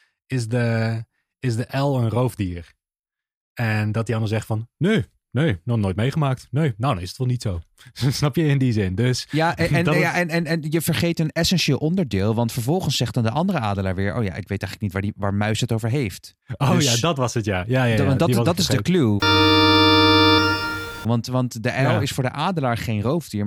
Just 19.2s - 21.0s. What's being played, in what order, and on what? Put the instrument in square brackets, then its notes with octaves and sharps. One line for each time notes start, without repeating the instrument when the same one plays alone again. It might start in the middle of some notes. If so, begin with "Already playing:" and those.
[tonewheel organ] G2 D#4 A#4 D6 F6 A6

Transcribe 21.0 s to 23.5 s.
Want, want de L is voor de adelaar geen roofdier...